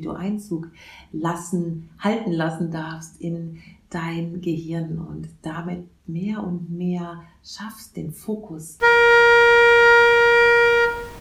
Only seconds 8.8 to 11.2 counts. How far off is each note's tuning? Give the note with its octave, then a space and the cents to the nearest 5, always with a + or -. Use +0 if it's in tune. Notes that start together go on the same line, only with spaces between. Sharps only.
A#4 +20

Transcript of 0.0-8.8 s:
du Einzug lassen, halten lassen darfst in dein Gehirn und damit mehr und mehr schaffst, den Fokus